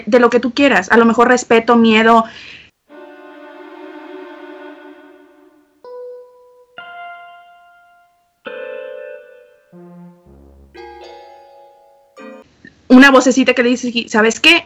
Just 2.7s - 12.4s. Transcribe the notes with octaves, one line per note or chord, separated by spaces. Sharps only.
D4 D#4 F4 F#4
B4
F5 C6
A4 B4 C5 D5
F3
C#2
F4 F#4 A#4 G5 G#5
B4 C#5 E5 G5 G#5
A3 B3 C#4 A4 C5 D6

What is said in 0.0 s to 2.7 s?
de, lo que tú quieras, a lo mejor respeto, miedo,